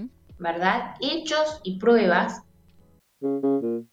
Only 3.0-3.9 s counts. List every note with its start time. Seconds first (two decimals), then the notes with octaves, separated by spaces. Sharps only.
3.23 C#3
3.43 C#3
3.62 A#2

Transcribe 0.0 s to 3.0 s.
¿verdad? Hechos y pruebas,